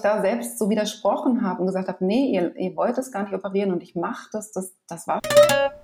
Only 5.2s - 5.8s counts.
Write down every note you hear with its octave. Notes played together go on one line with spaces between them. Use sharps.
D#5
D5
D#5
E4
C#4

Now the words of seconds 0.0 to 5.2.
da selbst so widersprochen habe und gesagt habe, nee, ihr, ihr wollt es gar nicht operieren und ich mache das, das, das war